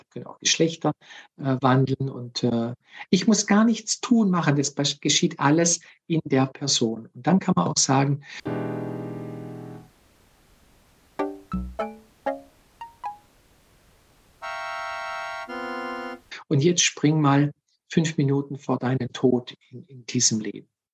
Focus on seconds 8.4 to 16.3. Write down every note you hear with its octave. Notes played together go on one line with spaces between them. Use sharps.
B2 E3 G#3 D4 D#4 G4
D4 G4 C#5 D#5 F#5 G5
B1 E6
A3 A4 D5 G#5 F#6 D7
C#4 C#5 D#5 F5
A#5
G#5 B5
E5 F5 G5 A#5 C#6 E6
B3 C4 F4 C6 F6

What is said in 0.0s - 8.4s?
Da können auch Geschlechter äh, wandeln und äh, ich muss gar nichts tun machen. Das geschieht alles in der Person. Und dann kann man auch sagen,